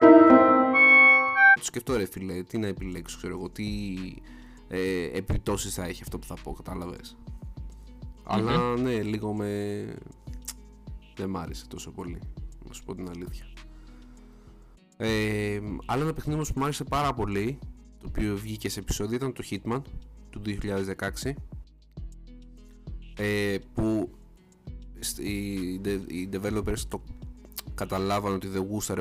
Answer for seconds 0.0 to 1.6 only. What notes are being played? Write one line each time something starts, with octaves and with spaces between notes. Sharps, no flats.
D#4 E4 A#4 E5
C4
C#6
G5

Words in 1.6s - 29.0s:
το σκεφτώ, ρε φίλε, τι να επιλέξω, ξέρω εγώ, τι ε, επιπτώσεις θα έχει αυτό που θα πω, κατάλαβες. Αλλά ναι, λίγο με. Δεν μ' άρεσε τόσο πολύ, να σου πω την αλήθεια. Ε, άλλο ένα παιχνίδι που μου άρεσε πάρα πολύ, το οποίο βγήκε σε επεισόδιο, ήταν το Hitman του 2016 ε, που οι, οι developers το καταλάβαν ότι δεν γούσταρε